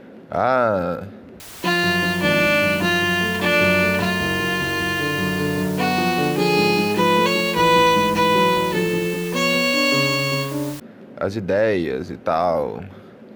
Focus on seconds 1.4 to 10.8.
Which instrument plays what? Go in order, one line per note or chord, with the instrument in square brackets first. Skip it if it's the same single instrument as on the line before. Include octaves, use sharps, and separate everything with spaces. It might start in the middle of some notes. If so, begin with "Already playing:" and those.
[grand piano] F3 [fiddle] F4
[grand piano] F#2
F3
[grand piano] G#1 [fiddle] D4
[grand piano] G#1
F#2
[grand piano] F3 [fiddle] F4
[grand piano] F#2
A3
[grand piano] F3 [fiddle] D4
[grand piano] F#2
A3
[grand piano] F#2 [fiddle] F4
[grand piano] F#1
F#2
F#1
F#1
D3
F#2
D3
F#2
[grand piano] B3 [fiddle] F#4
[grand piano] F3
D3
[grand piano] F3 [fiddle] G#4
[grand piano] G#2
G#2
[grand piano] F3 [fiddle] B4
[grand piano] A3
[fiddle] C#5
[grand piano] F3
[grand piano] A1 [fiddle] B4
[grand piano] A1
G#2
[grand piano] A1 [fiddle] B4
[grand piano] F#3
A1
[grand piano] F3 [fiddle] A4
[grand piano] F3
F3
[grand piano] B3 [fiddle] C#5
[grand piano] B3
D4
C#3
C#3
C#3
D4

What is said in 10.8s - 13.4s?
as ideias e tal,